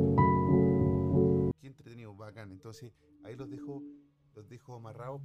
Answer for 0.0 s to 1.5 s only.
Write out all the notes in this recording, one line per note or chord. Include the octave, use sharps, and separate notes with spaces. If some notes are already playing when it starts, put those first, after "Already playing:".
Already playing: F#2 C#3 F#3 A3
F#2 B5
C#3 F#3 A3
F#2
C#3 F#3 A3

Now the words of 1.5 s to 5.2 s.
¡Qué entretenido! Bacán. Entonces, ahí los dejo, los dejo amarrados